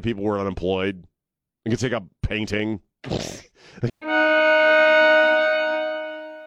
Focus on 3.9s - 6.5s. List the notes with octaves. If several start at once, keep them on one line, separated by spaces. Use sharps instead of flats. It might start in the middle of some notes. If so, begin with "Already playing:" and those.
D#4 F#5